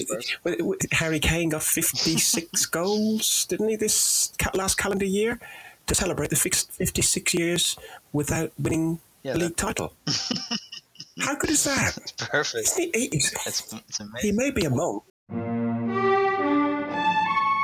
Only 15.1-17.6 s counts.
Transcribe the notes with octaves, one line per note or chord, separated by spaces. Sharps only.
A#2
G4
D4
A5
C#6